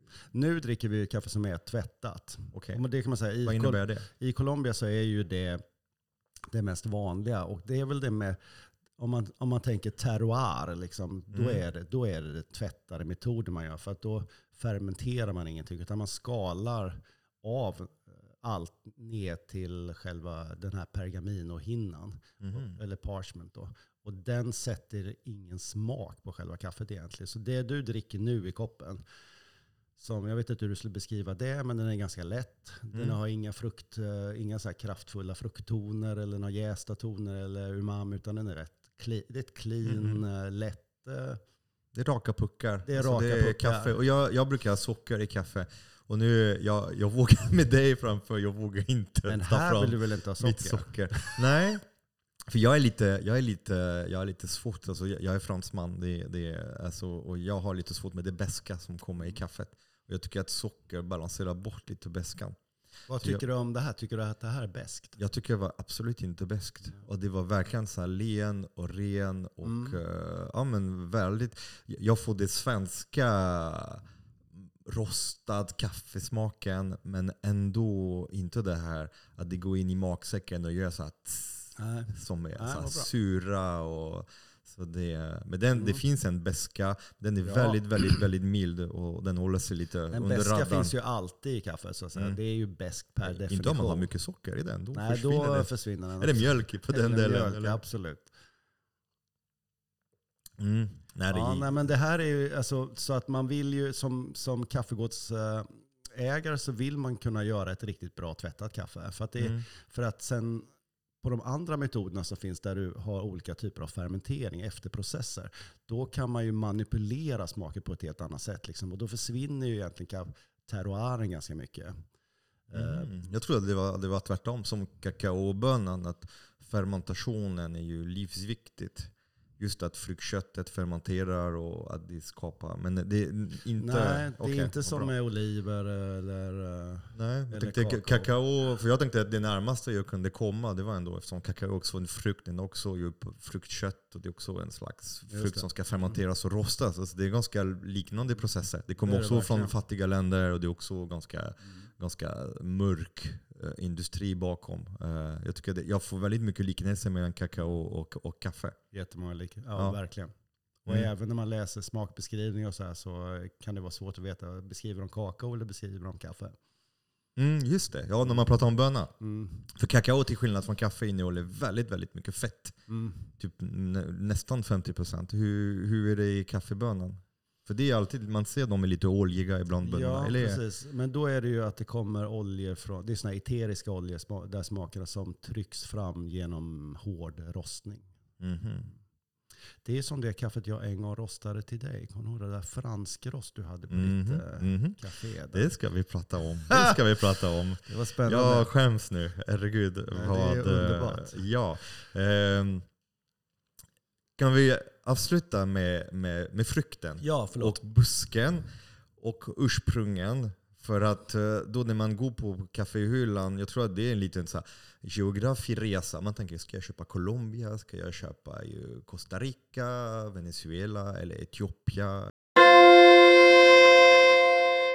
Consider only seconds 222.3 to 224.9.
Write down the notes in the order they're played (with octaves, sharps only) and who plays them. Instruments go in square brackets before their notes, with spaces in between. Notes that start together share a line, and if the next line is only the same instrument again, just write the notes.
[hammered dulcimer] F4 [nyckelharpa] C5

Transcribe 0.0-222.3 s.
Nu dricker vi kaffe som är tvättat. Okay. det kan man säga, i Vad innebär det? I Colombia så är ju det det mest vanliga. Och det är väl det med, om man, om man tänker terroir, liksom, då, mm. är det, då är det tvättade metoder man gör. För att då fermenterar man ingenting, utan man skalar av allt ner till själva den här pergaminohinnan, mm. eller parchment. Då. Och den sätter ingen smak på själva kaffet egentligen. Så det du dricker nu i koppen, som, jag vet inte hur du skulle beskriva det, men den är ganska lätt. Den mm. har inga, frukt, eh, inga så kraftfulla frukttoner eller några jästa toner eller umami, utan den är rätt clean, det är ett clean, mm. lätt... Eh, det är raka puckar. Det är, alltså raka det är puckar. kaffe. Och jag, jag brukar ha socker i kaffe. Och nu, jag, jag vågar med dig framför, jag vågar inte Men ta här vill du väl inte ha socker? Mitt socker. Nej, för jag är lite, jag är lite, jag är lite svårt, alltså jag är fransman det, det, alltså, och jag har lite svårt med det beska som kommer i kaffet. Och jag tycker att socker balanserar bort lite beskan. Vad tycker jag, du om det här? Tycker du att det här är bäst? Jag tycker det var absolut inte bäst. Mm. Och det var verkligen så len och ren. Och, mm. uh, ja, men väldigt, jag får det svenska rostad kaffesmaken men ändå inte det här att det går in i magsäcken och gör så att som är Nej, så sura och så det, men den, mm. det finns en beska, den är ja. väldigt, väldigt, väldigt mild och den håller sig lite en under radarn. beska finns ju alltid i kaffe, så att säga. Mm. det är ju bäst per definition. Inte om man har mycket socker i den, då Nej, försvinner då den. försvinner den. Är det mjölk på den Eller delen? Mjölk, absolut. Mm. Nej, det, Ja, nej, men det här är ju alltså, så att man vill ju som, som kaffegårdsägare så vill man kunna göra ett riktigt bra tvättat kaffe. För att, det, mm. för att sen på de andra metoderna som finns där du har olika typer av fermentering, efterprocesser, då kan man ju manipulera smaker på ett helt annat sätt. Liksom. Och då försvinner ju egentligen terroiren ganska mycket. Eh, Mm. Jag tror att det var, det var tvärtom som kakaobönan, att fermentationen är ju livsviktigt. Just att fruktköttet fermenterar och att det skapar... Men det är inte... Nej, det okej, är inte som bra. med oliver eller... eh, Nej, jag tänkte kakao. kakao. För jag tänkte att det närmaste jag kunde komma, det var ändå eftersom kakao också är en frukt, den är också fruktkött och det är också en slags frukt som ska fermenteras och rostas. Alltså det är ganska liknande processer. Det kommer är det också från fattiga länder och det är också ganska, ganska mörk industri bakom. Eh, jag, tycker det, jag får väldigt mycket liknelser mellan kakao och, och kaffe. Jättemånga lik. Ja, Ja. verkligen. Och Mm. även när man läser smakbeskrivningar och så här så kan det vara svårt att veta. Beskriver de kakao eller beskriver de kaffe? Mm, just det, ja när man pratar om bönor. Mm. För kakao till skillnad från kaffe innehåller väldigt, väldigt mycket fett. Mm. typ nä, nästan 50%. Hur, hur är det i kaffebönan? För det är alltid, man ser dem är lite oljiga ibland. Ja, Eller, precis. Men då är det ju att det kommer oljor från, det är såna här eteriska oljor, där smakerna som trycks fram genom hård rostning. Mhm. Det är som det kaffet jag en gång rostade till dig. Kommer du ihåg det där franskrost du hade på Mhm, ditt eh, mhm. café? Där? Det ska vi prata om. Det ska vi prata om. Det var spännande. Jag skäms nu. Herregud. det är vad, eh, underbart. Ja. Ehm, kan vi avsluta med, med, med frukten? ja, och busken och ursprungen. För att eh, då när man går på kaféhyllan, jag tror att det är en liten så här, geografiresa. Man tänker, ska jag köpa Colombia? Ska jag köpa Costa Rica, Venezuela eller Etiopien?